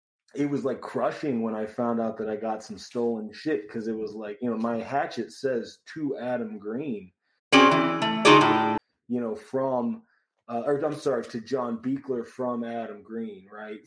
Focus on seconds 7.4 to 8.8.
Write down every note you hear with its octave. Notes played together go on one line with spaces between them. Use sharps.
C4 C#4 F#4 G#4 D5
E3
A3
D3 D#4 F4 F#4 G#4 D5
A2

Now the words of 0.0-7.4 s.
it was like crushing when I found out that I got some stolen shit because it was like, you know, my hatchet says to Adam Green,